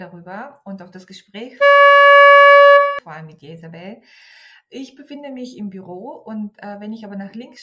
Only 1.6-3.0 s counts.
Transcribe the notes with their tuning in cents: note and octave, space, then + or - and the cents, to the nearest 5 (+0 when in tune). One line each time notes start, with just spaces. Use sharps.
C#5 +40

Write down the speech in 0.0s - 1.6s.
darüber und auch das Gespräch